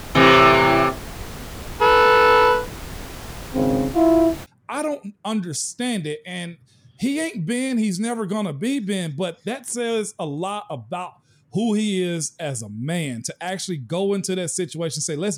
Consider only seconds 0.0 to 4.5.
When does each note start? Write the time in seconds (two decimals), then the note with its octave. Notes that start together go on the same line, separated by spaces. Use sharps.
0.15 A2 C3 E3
1.81 A4 B4
3.54 G#1 C#3 C4
3.95 E4 F4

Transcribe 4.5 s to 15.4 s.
I don't understand it. And he ain't been, he's never gonna be Ben, but that says a lot about who he is as a man to actually go into that situation and say, let's